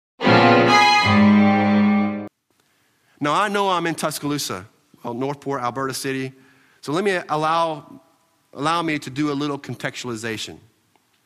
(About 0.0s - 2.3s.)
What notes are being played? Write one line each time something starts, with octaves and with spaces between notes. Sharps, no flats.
A#2 C#3 F3 B3 C4
G#5 B5 D#6 C7
G#2 G3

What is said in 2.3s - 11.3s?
Now, I know I'm in Tuscaloosa, well, Northport, Alberta City. So let me allow, allow me to do a little contextualization.